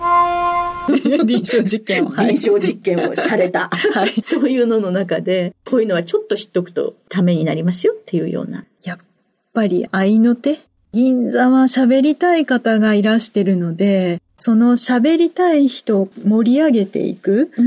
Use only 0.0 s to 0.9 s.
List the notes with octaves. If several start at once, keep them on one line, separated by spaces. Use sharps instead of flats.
F4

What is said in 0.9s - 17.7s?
臨床実験を、はい、臨床実験をされた、 はい、そういうのの中で、こういうのはちょっと知っとくとためになりますよっていうような。やっぱり愛の手銀座は喋りたい方がいらしてるので、その喋りたい人を盛り上げていく